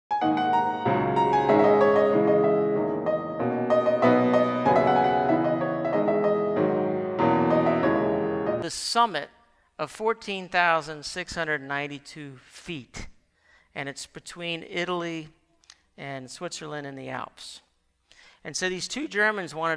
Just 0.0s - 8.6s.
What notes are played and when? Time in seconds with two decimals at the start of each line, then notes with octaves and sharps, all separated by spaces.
0.11 G#5
0.21 G#2 D#3 A#3 D#4 F#5
0.37 F#5
0.53 A#5
0.85 C#2 C#3 F#3
1.16 A#5
1.33 G#5
1.49 G#2 D#3 G#3 C#4 E5
1.59 E5
1.64 D#5
1.81 C#5
1.96 D#5
2.12 C#3 E3 G#3 D#4
2.27 D#5
2.44 E5
2.75 E2 D#3 A#3 C#4
3.06 D#5
3.39 B2 A#3 C#4
3.70 D#5
3.86 D#5
4.02 B2 F#3 B3 D#4 E5
4.34 D#5
4.66 D#2 C#3 F#3 B3 G#5
4.76 E5
4.87 F#5
4.96 G#5
5.04 F#5
5.29 C#3 E3 B3 D#4 E5
5.44 D#5
5.61 C#5
5.85 E5
5.93 E2 D#3 G#3 D#5
6.08 E5
6.24 D#5
6.56 G#2 D#3 F#3
7.19 E2 B2 F#3 A#3 C#4
7.50 D#5
7.66 E5
7.83 D#2 C#3 E3 G#3 D#4 C#5
8.46 A#2 D#5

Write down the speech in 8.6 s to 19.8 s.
a summit of 14,692 feet and it's between Italy and Switzerland and the Alps. And so these two Germans wanted